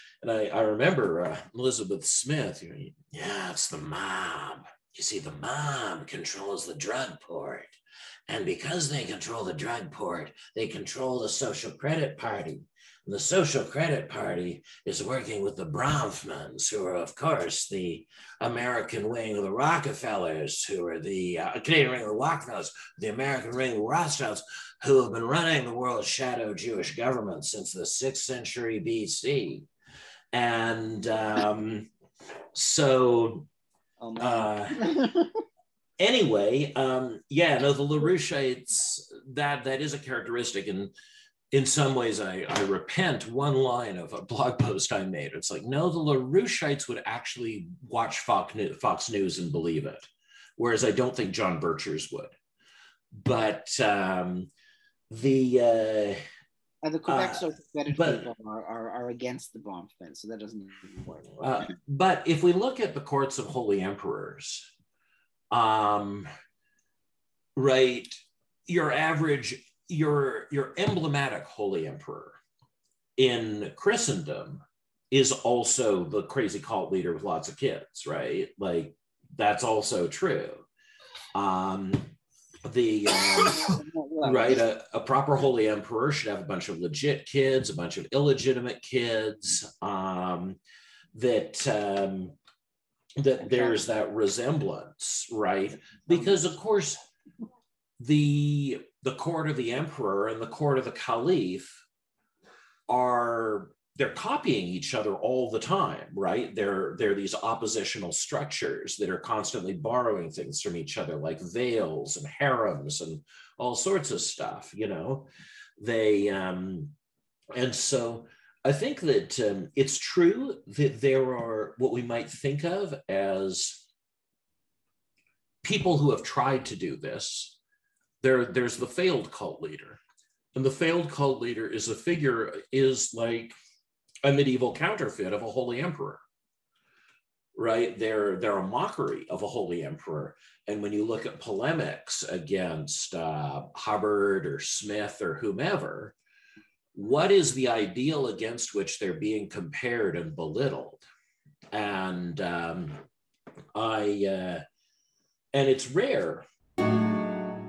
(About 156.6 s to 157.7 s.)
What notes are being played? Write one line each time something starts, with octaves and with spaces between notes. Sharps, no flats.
A2 F#3 G#3 D4 D#4 F#4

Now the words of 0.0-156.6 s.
and I, I remember uh, Elizabeth Smith, you know, yeah, it's the mob. You see, the mob controls the drug port. And because they control the drug port, they control the social credit party. The social credit party is working with the Bronfmans, who are, of course, the American wing of the Rockefellers, who are the uh, Canadian wing of the Rockefellers, the American wing of the Rothschilds, who have been running the world's shadow Jewish government since the sixth century BC. And um, so Oh, uh, anyway, um, yeah, no, the Laroucheites, that that is a characteristic. And in some ways, I, I repent one line of a blog post I made. It's like, no, the Laroucheites would actually watch Fox News, Fox News and believe it. Whereas I don't think John Birchers would. But um, the uh, and the Quebec uh, Social Credit people are, are, are, against the bomb fence, so that doesn't work. Uh, but if we look at the courts of holy emperors, um, right, your average, your your emblematic holy emperor in Christendom is also the crazy cult leader with lots of kids, right? Like that's also true. Um, the um, right a, a, proper holy emperor should have a bunch of legit kids a bunch of illegitimate kids um, that um, that there's that resemblance right because of course the the court of the emperor and the court of the caliph are they're copying each other all the time right? They're they're these oppositional structures that are constantly borrowing things from each other like veils and harems and all sorts of stuff you know? They um and so i think that um, it's true that there are what we might think of as people who have tried to do this there there's the failed cult leader. And the failed cult leader is a figure is like a medieval counterfeit of a holy emperor right? They're they're a mockery of a holy emperor. And when you look at polemics against uh, hubbard or smith or whomever what is the ideal against which they're being compared and belittled? And um, i uh, and it's rare